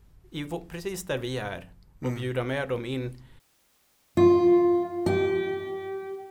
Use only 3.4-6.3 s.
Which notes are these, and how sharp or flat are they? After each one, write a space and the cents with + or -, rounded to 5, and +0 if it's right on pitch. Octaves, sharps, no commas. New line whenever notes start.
F4 +5
G4 -25